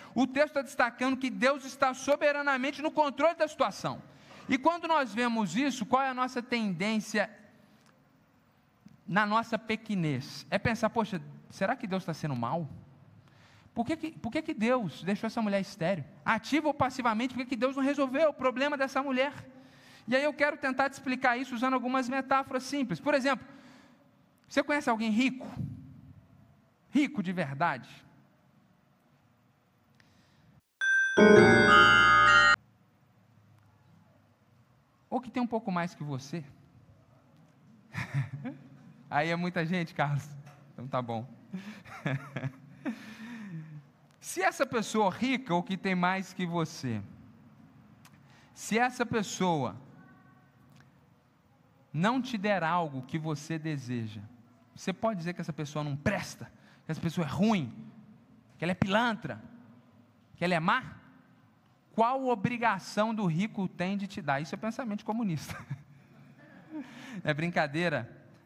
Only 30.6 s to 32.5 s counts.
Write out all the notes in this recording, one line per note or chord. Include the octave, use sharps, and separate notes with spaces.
G6
F#3 G#3 A3 F#6 C#7
A#1 G#6 C7
D#6 F6 F#7
F6 A#6 F7